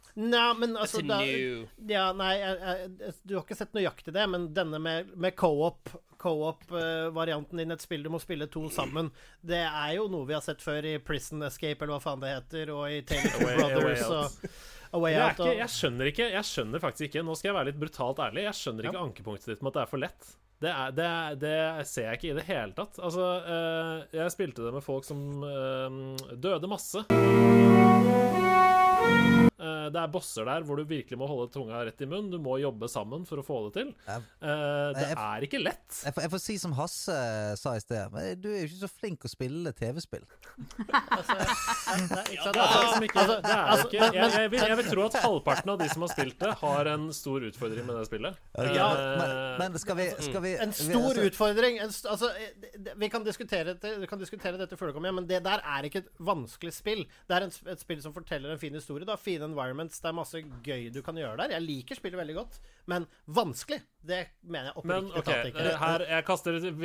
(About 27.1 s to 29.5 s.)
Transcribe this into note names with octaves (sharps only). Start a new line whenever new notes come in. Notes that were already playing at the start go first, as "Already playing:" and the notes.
Already playing: A#2 G3 A#3 E4
F#4
B3
F#4
F#2 C#3 E3 A#3 A#4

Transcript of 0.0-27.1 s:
Nei, men altså new. Ja, nei, jeg, jeg, du har ikke sett nøyaktig det, men denne med, med co-op Co-op-varianten din, i et spill du må spille to sammen, det er jo noe vi har sett før i Prison Escape, eller hva faen det heter, og i Taylor Brothers. Away- Away Out. ikke, jeg skjønner ikke Jeg skjønner faktisk ikke Nå skal jeg være litt brutalt ærlig. Jeg skjønner ikke ankepunktet ditt med at det er for lett. Det, er, det, er, det ser jeg ikke i det hele tatt. Altså, eh, jeg spilte det med folk som eh, døde masse.